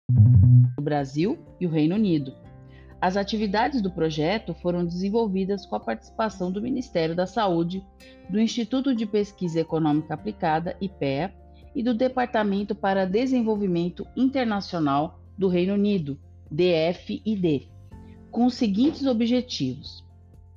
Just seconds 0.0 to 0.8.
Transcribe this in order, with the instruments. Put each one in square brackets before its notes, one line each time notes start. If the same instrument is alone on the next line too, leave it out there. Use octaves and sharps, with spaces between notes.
[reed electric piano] B2
G#2
B2
F#2
B2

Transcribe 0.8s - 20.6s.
o Brasil e o Reino Unido. As atividades do projeto foram desenvolvidas com a participação do Ministério da Saúde, do Instituto de Pesquisa Econômica Aplicada, IPEA, e do Departamento para Desenvolvimento Internacional do Reino Unido, DFID, com os seguintes objetivos: